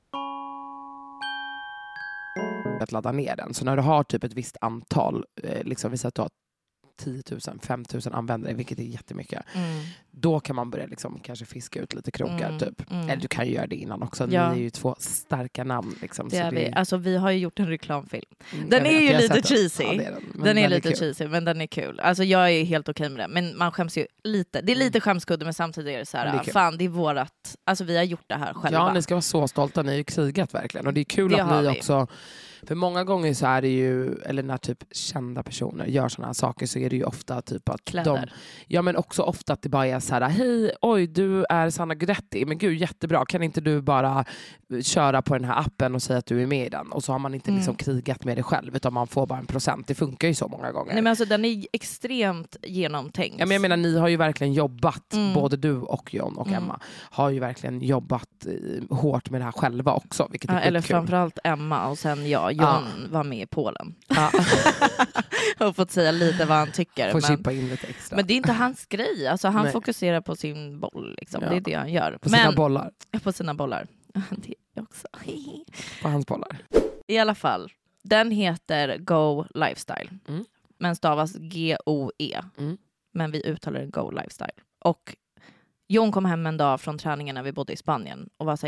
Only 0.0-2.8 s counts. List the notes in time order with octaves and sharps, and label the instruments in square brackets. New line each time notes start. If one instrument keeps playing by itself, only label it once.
[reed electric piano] C#4 [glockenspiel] G#5 B5 C#6
[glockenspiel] G#5 G6 G7
G6 G#6
[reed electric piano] F#3 G#3 A3 [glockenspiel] B5 C7
[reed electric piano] B2 D3 G#3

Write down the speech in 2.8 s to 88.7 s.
att ladda ner den. Så när du har typ ett visst antal, eh, liksom vi säger att du har 10 000, 5 000 användare, vilket är jättemycket. Mm. Då kan man börja liksom kanske fiska ut lite krokar. Mm, Typ. mm. Eller du kan ju göra det innan också. Ja. Ni är ju två starka namn. Liksom, Det så är vi. Alltså vi har ju gjort en reklamfilm. Mm, Den är ju lite den. cheesy. Ja, det är den. Men den är lite kul. cheesy men den är kul. Alltså jag är helt okej med det. Men man skäms ju lite. Det är lite skämskudde men samtidigt är det så här, Mm. Det är fan det är vårat, alltså vi har gjort det här själva. Ja, ni ska vara så stolta. Ni har ju krigat verkligen. Och det är kul Det att ni vi. också... För många gånger så är det ju, eller när typ kända personer gör sådana här saker så är det ju ofta typ att de... Kläder. Ja men också ofta att det bara är så här, hej, oj du är Sanna Guidetti, men gud jättebra, kan inte du bara köra på den här appen och säga att du är med i den? Och så har man inte Mm. liksom krigat med det själv utan man får bara en procent. Det funkar ju så många gånger. Nej men alltså den är extremt genomtänkt. Ja, men jag menar, ni har ju verkligen jobbat, Mm. både du och John och Mm. Emma, har ju verkligen jobbat eh, hårt med det här själva också, vilket är Ja, eller skitkul. framförallt Emma och sen jag, John var med i Polen. Ja, och fått säga lite vad han tycker. får Men, in lite extra. men det är inte hans grej, alltså, han Nej. fokuserar på sin boll. Liksom. Ja. Det är det han gör. på sina men, bollar. på sina bollar. det är också. På hans bollar. I alla fall, den heter Go Lifestyle. Mm. Men stavas G-O-E. Mm. Men vi uttalar den Go Lifestyle. Och Jon kom hem en dag från träningen när vi bodde i Spanien och var så,